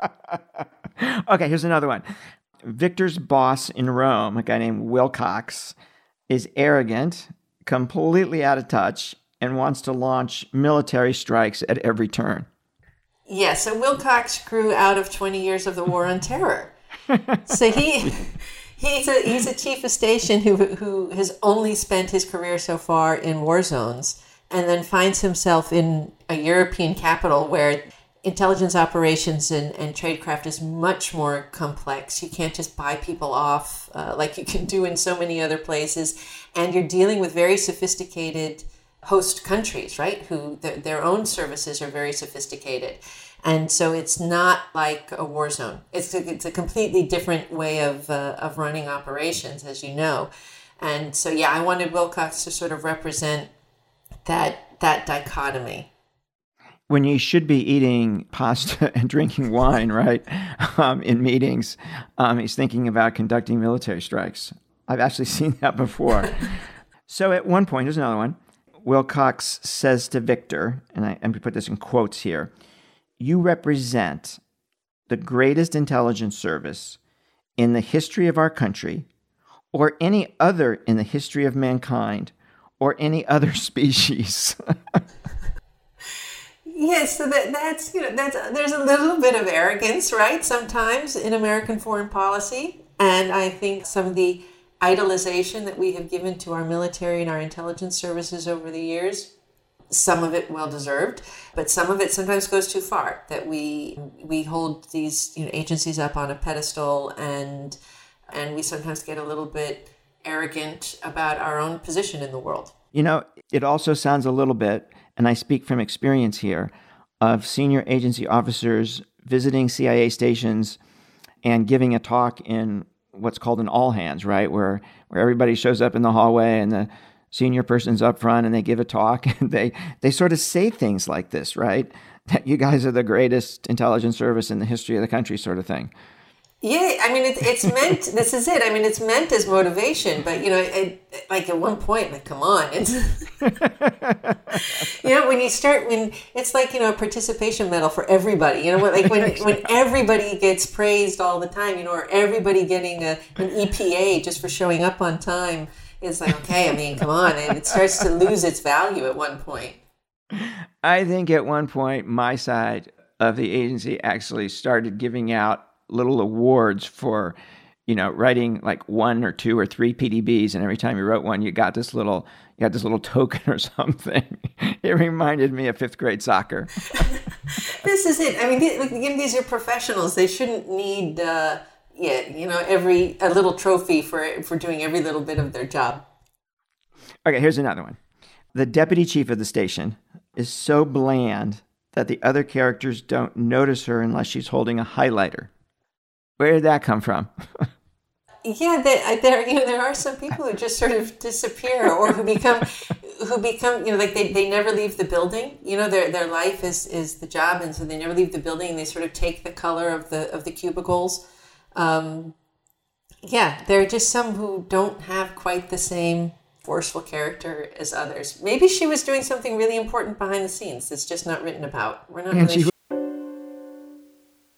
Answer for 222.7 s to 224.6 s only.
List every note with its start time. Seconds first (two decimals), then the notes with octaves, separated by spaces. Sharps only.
222.90 D4 F#4 C5 C#5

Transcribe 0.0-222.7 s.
Okay, here's another one. Victor's boss in Rome, a guy named Wilcox, is arrogant, completely out of touch, and wants to launch military strikes at every turn. Yeah, so Wilcox grew out of 20 years of the War on Terror. so he he's a he's a chief of station who who has only spent his career so far in war zones and then finds himself in a European capital where intelligence operations and, and tradecraft is much more complex. You can't just buy people off uh, like you can do in so many other places. And you're dealing with very sophisticated host countries, right? Who their, their own services are very sophisticated. And so it's not like a war zone. It's a, it's a completely different way of, uh, of running operations, as you know. And so, yeah, I wanted Wilcox to sort of represent that that dichotomy. When you should be eating pasta and drinking wine, right? Um, in meetings, um, he's thinking about conducting military strikes. I've actually seen that before. so at one point, here's another one. Wilcox says to Victor, and I'm going to put this in quotes here you represent the greatest intelligence service in the history of our country or any other in the history of mankind or any other species. Yes, so that, that's you know that's there's a little bit of arrogance, right? Sometimes in American foreign policy, and I think some of the idolization that we have given to our military and our intelligence services over the years, some of it well deserved, but some of it sometimes goes too far. That we we hold these you know, agencies up on a pedestal, and and we sometimes get a little bit arrogant about our own position in the world. You know, it also sounds a little bit, and I speak from experience here, of senior agency officers visiting CIA stations and giving a talk in what's called an all hands, right? Where where everybody shows up in the hallway and the senior person's up front and they give a talk and they they sort of say things like this, right? That you guys are the greatest intelligence service in the history of the country, sort of thing. Yeah, I mean, it, it's meant. this is it. I mean, it's meant as motivation, but you know, it, like at one point, like, come on, it's you know, when you start, when it's like you know, a participation medal for everybody. You know, what, like when when everybody gets praised all the time, you know, or everybody getting a, an EPA just for showing up on time. It's like, okay, I mean, come on, and it starts to lose its value at one point. I think at one point, my side of the agency actually started giving out little awards for, you know, writing like one or two or three PDBs, and every time you wrote one, you got this little, you got this little token or something. it reminded me of fifth grade soccer. this is it. I mean, these are professionals. They shouldn't need, uh, yeah, you know, every a little trophy for for doing every little bit of their job. Okay, here's another one. The deputy chief of the station is so bland that the other characters don't notice her unless she's holding a highlighter. Where did that come from? yeah, they, there you know there are some people who just sort of disappear or who become who become you know like they, they never leave the building. You know their their life is is the job, and so they never leave the building. And they sort of take the color of the of the cubicles. Um, yeah, there are just some who don't have quite the same forceful character as others. Maybe she was doing something really important behind the scenes that's just not written about. We're not. And really she sure.